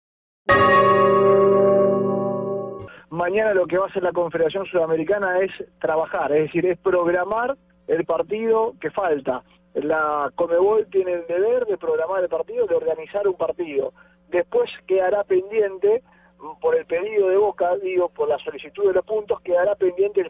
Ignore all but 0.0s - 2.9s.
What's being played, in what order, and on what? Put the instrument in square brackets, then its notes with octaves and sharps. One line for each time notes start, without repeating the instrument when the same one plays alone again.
[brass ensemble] B2 D#3 G3 [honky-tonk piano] C#5 D#6 A#6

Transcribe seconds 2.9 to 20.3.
Mañana lo que va a hacer la Confederación Sudamericana es trabajar, es decir, es programar el partido que falta. la Comebol tiene el deber de programar el partido, de organizar un partido. Después quedará pendiente, por el pedido de Boca, digo, por la solicitud de los puntos, quedará pendiente el